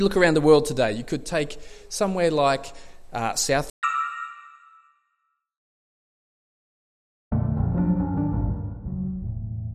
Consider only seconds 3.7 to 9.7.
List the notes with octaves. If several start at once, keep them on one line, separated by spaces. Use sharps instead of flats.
D6 E6 F6 A#6
F2 A#2 D3 A3
F1 A#1 F2
F3 F#3 A3 D4
C2 F#2 F#3 C#4
G#2 D#3 D4
G#1 D2 G2 A#2
E1 C#2 D3 F#3
E1 A2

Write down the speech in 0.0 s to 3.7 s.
look around the world today, you could take somewhere like uh, South